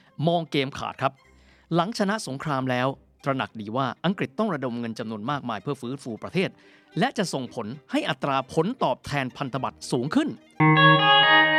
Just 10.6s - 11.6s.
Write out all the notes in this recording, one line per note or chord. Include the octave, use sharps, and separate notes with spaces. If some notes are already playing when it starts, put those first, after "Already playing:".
Already playing: D#3
C#5
G#4
D#4